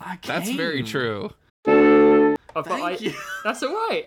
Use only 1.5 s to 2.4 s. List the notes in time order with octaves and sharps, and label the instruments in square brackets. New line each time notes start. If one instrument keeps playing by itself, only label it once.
[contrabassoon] D2 [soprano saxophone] A4